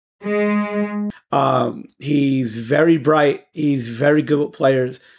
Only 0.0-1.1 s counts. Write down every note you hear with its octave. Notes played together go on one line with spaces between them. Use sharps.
G#3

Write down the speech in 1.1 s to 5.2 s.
Um, he's very bright. He's very good with players.